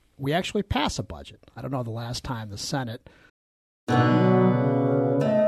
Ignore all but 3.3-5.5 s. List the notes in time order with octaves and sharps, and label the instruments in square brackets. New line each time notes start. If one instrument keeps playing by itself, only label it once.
[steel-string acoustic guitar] B2 D3 B3 [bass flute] D#4
[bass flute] F#3
C#3
[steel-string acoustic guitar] A3 [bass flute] D#5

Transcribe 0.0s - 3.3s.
we actually pass a budget. I don't know the last time the Senate